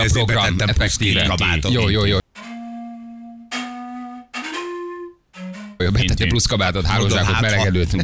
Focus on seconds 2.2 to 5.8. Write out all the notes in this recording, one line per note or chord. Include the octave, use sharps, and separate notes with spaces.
G#3
A#3
B3
B3
D#4
F4
F#3
G#3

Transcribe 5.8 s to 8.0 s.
jó, Kinti. plusz kabátot, hálózsákot, hát, melegedőt,